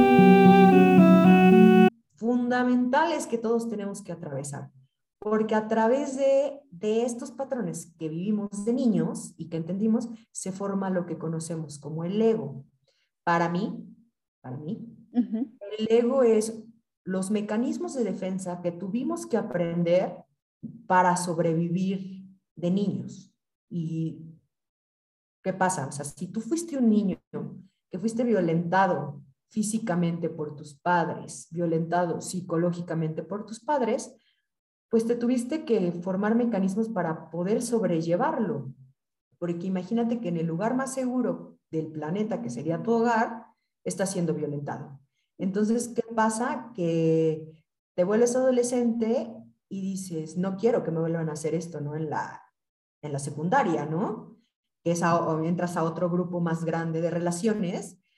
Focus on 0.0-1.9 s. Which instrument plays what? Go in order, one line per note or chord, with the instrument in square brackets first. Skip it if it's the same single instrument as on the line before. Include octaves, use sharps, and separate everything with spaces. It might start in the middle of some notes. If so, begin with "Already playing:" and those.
Already playing: [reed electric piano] B3 [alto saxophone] G4
[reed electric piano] F#3
F#3
[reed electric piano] C#4 [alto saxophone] F#4
[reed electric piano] F#3 [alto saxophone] E4
[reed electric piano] F#3 [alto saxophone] F#4
[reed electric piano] A3 [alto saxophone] F#4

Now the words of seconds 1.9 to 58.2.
fundamentales que todos tenemos que atravesar. Porque a través de, estos patrones que vivimos de niños y que entendimos, se forma lo que conocemos como el ego. Para mí, para mí, el ego es los mecanismos de defensa que tuvimos que aprender para sobrevivir de niños. ¿Y qué pasa? O sea, si tú fuiste un niño que fuiste violentado físicamente por tus padres, violentado psicológicamente por tus padres, pues te tuviste que formar mecanismos para poder sobrellevarlo. Porque imagínate que en el lugar más seguro del planeta, que sería tu hogar, estás siendo violentado. Entonces, ¿qué pasa? Que te vuelves adolescente y dices, no quiero que me vuelvan a hacer esto, ¿no? En la, en la secundaria, ¿no? Es o entras a otro grupo más grande de relaciones